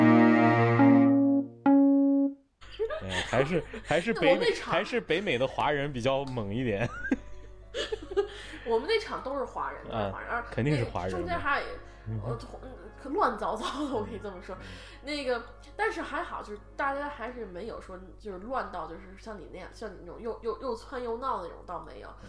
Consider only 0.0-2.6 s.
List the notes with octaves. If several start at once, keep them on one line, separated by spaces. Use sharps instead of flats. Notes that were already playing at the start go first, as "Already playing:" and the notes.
Already playing: A#2 A#3 D#4
C#4
C#4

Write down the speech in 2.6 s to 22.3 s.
哎，还是还是北 还是北美的华人比较猛一点。我们那场都是华人，都是华人，啊肯定是华人中间还有呃乱糟糟的，我可以这么说。嗯。那个，但是还好，就是大家还是没有说就是乱到就是像你那样，像你那种又又又窜又闹的那种倒没有，